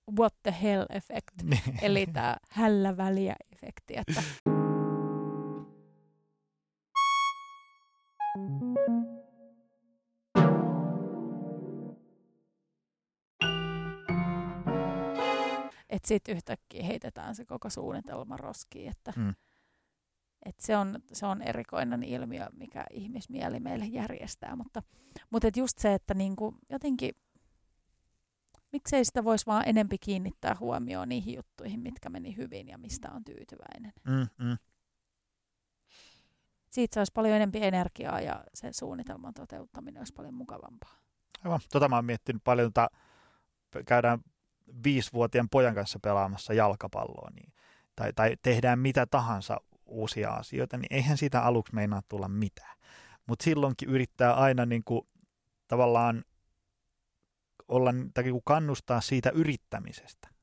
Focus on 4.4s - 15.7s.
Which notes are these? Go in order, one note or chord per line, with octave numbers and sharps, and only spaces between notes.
D3 D#3 G#3 C4
C#6
G#5
G3
C#3
B3
C#5
A#3
D3 E3 F#3 G3 A#3 D4
G#1 E3 G4 F#6 F7
G1 F2 F3 F#3 F4 C#7
D3 C#4 A#4 E5
C4 G#4 A#4 B4 D#6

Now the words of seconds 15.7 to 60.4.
että sitten yhtäkkiä heitetään se koko suunnitelma roskiin, että mm. Et se, on, se on erikoinen ilmiö, mikä ihmismieli meille järjestää, mutta, mutta et just se, että niinku jotenkin, miksei sitä voisi vaan enempi kiinnittää huomioon niihin juttuihin, mitkä meni hyvin ja mistä on tyytyväinen. Mm, mm. Siitä saisi paljon enempi energiaa ja se suunnitelman toteuttaminen olisi paljon mukavampaa. Aivan. Tota mä oon miettinyt paljon, että käydään viisivuotiaan pojan kanssa pelaamassa jalkapalloa, niin, tai, tai tehdään mitä tahansa uusia asioita, niin eihän siitä aluksi meinaa tulla mitään. Mutta silloinkin yrittää aina niin kuin, tavallaan olla, tai niin kannustaa siitä yrittämisestä.